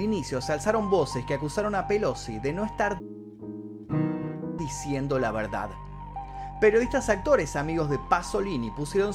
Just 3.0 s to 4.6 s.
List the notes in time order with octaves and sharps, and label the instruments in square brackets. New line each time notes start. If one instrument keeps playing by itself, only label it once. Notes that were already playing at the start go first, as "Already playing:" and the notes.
Already playing: [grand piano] A2 G#3 D#4 G#4
A2 G#3 D#4 G#4
[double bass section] D#3 F#3 [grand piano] E3 B3 D#4
[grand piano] E3 B3 D#4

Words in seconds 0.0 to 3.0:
inicio se alzaron voces que acusaron a Pelosi de no estar